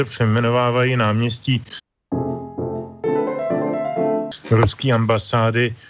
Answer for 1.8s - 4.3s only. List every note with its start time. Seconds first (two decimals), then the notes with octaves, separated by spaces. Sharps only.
2.12 F2 C3 F3 A3 G#4
2.58 F2 C3 F3 A3
3.04 D3 F3 A3 C4 A4
3.15 B4
3.27 C5
3.39 E5
3.50 D3 F3 A3 C4 D5
3.62 C5
3.73 E5
3.85 F5
3.96 D3 F3 A3 C4 E5